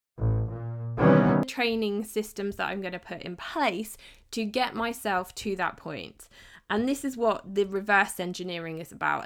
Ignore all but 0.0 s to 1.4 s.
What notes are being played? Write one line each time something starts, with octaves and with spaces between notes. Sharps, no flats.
A1
A#2
C3 D#3 E3 G3 B3 C#4